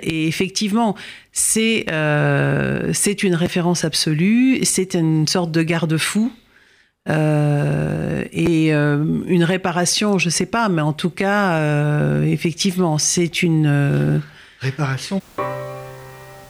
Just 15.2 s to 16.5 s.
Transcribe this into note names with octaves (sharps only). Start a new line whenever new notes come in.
C3 C4 D5 B5 C#6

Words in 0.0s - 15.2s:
Et effectivement, c'est c'est une référence absolue, c'est une sorte de garde-fou euh, et euh, une réparation, je sais pas, mais en tout cas, euh, effectivement, c'est une euh, réparation.